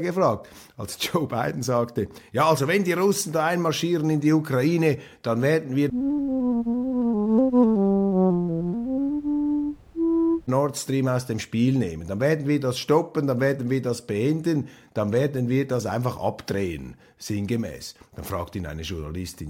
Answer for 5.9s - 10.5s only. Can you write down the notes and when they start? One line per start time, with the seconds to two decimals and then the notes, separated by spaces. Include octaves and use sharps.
5.91 B3
6.01 C#4
6.10 D4
6.19 C#4
6.28 C4
6.40 B3
6.52 A#3
6.65 A#3
6.74 B3
6.84 C4
6.92 B3
7.02 A#3
7.14 G#3
7.26 A3
7.38 C4
7.51 B3
7.63 A3
7.76 G3
8.12 F#3
8.30 F3
8.49 E3
8.61 F3
8.73 A#3
8.86 C4
8.98 C#4
9.10 D4
9.23 D4
9.96 E4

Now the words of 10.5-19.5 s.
Nord Stream aus dem Spiel nehmen, dann werden wir das stoppen, dann werden wir das beenden, dann werden wir das einfach abdrehen, sinngemäß. Dann fragt ihn eine Journalistin,